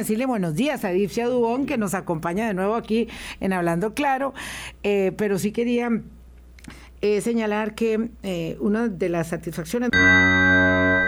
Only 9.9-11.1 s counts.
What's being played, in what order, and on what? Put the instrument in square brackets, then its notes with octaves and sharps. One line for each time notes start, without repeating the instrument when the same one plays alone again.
[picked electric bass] F#2 [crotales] G6 B6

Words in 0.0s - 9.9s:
decirle buenos días a Edipcia Dubón, que nos acompaña de nuevo aquí en Hablando Claro, eh, pero sí quería eh, señalar que eh, una de las satisfacciones